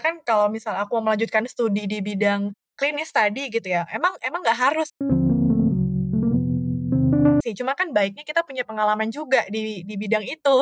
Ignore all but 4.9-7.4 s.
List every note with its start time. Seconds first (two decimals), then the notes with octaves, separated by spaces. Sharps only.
5.01 C#4
5.10 D#2 D3 F3 C4
5.30 A#3
5.50 A3
5.70 D2 C#3 F#3
6.14 A3
6.23 A#3
6.31 F2 C3 F3 B3
6.92 E2 C3 D#3 C4
7.13 D4
7.25 D4